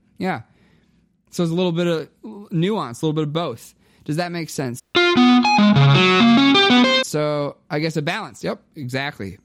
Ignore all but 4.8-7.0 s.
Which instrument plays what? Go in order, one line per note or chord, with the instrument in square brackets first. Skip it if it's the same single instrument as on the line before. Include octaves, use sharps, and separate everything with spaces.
[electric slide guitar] F4
B3
G#5
G#3
C#3
F#3
A#3
C#4
G4
B3
C5